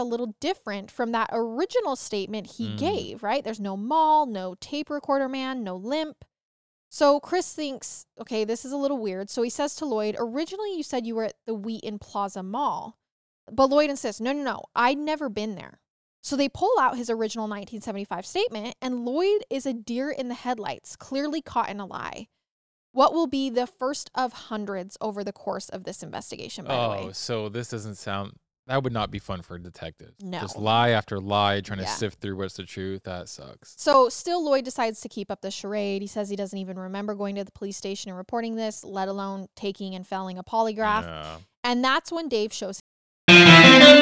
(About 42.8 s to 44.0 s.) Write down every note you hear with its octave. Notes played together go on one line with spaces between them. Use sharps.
F3
E3
C4
D4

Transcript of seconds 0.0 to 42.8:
little different from that original statement he Mm. gave, right? There's no mall, no tape recorder man, no limp. So Chris thinks, okay, this is a little weird. So he says to Lloyd, originally you said you were at the Wheaton Plaza Mall. But Lloyd insists, no, no, no, I'd never been there. So they pull out his original 1975 statement, and Lloyd is a deer in the headlights, clearly caught in a lie. What will be the first of hundreds over the course of this investigation, by the Oh, way? so this doesn't sound that would not be fun for detectives. No. Just lie after lie, trying Yeah. to sift through what's the truth. That sucks. So, still, Lloyd decides to keep up the charade. He says he doesn't even remember going to the police station and reporting this, let alone taking and failing a polygraph. Yeah. And that's when Dave shows